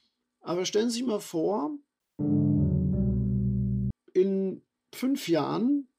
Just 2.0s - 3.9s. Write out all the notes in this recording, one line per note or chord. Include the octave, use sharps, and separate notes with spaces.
G#2 D3 F3 G#3 D4
E2 C#3 F#3
C2 B2 G3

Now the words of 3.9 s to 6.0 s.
in fünf Jahren